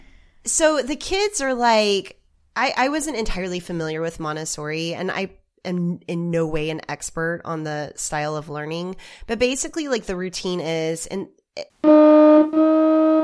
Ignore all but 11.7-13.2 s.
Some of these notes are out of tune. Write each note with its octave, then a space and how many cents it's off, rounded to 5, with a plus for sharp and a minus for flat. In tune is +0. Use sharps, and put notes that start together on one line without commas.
D#4 -40
D#4 +20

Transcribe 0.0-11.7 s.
so the kids are like, I, I wasn't entirely familiar with Montessori and I am in no way an expert on the style of learning, but basically like the routine is, and